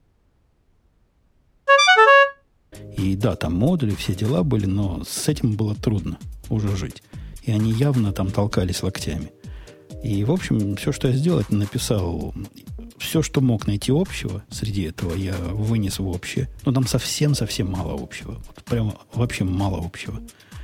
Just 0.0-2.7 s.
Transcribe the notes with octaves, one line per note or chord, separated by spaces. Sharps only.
C#5
D6
F#5
A4
C#5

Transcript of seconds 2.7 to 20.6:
И да, там модули, все дела были, но с этим было трудно уже жить. И они явно там толкались локтями. И, в общем, все, что я сделал, написал все, что мог найти общего среди этого, я вынес в общее. Но там совсем-совсем мало общего. Вот прямо вообще мало общего.